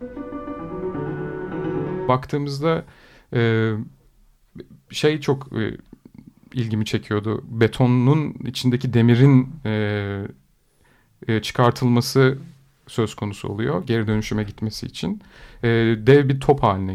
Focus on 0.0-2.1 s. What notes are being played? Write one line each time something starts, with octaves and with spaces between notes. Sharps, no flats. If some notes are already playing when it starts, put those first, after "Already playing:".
B3
D4
D4
D4
E3
F#3
F#3
D3
E3
F#3
F#3
E3
E3
D3
F#3